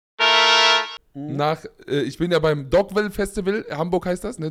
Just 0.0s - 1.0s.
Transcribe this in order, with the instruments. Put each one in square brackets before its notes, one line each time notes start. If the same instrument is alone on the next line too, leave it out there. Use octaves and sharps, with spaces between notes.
[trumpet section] A3 E4 F4 A#4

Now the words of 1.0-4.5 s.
Mhm. Nach, äh, ich bin ja beim Dogville Festival, Hamburg heißt das, ne?